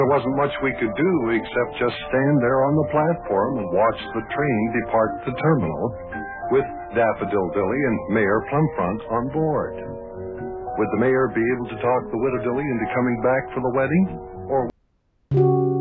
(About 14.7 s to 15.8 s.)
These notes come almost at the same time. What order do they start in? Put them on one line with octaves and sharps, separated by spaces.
C#3 G4 F#4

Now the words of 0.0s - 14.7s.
there wasn't much we could do except just stand there on the platform and watch the train depart the terminal with Daffodil Dilly and Mayor Plumfront on board. Would the mayor be able to talk the widow Dilly into coming back for the wedding? Or